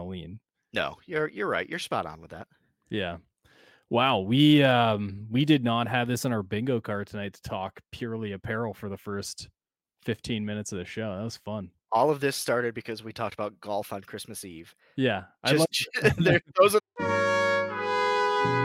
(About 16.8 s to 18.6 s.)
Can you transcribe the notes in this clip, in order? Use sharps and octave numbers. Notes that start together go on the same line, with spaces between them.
G#2 F#3 A#3 A#4 C#5
G#4 B4
B2 F#3 C#4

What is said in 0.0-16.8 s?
to lean. No, you're you're right. You're spot on with that. Yeah. Wow, we um we did not have this on our bingo card tonight to talk purely apparel for the first 15 minutes of the show. That was fun. All of this started because we talked about golf on Christmas Eve. Yeah. Just, there- those are